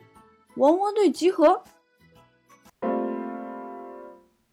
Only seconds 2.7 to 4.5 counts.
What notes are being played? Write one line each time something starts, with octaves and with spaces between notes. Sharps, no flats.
G3 A3 A#3 C4 F4 C5